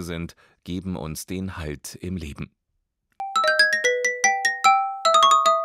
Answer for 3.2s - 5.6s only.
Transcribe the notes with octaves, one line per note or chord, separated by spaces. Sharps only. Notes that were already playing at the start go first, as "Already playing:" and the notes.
Already playing: G5
E6
D#5 G6
G#6
A#6
B4 B6
B6
G5 B6
A#6
G5 E6
E5 E6
D#6
C#6
D#6
E5 D#6